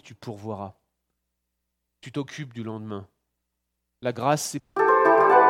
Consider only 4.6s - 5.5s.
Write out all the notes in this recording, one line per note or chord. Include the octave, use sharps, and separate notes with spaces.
G4 A4
C5
E4 G4 A4
G3 G4
B4 F#5 A5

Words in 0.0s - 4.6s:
que tu pourvoiras. Tu t'occupes du lendemain. La grâce, c'est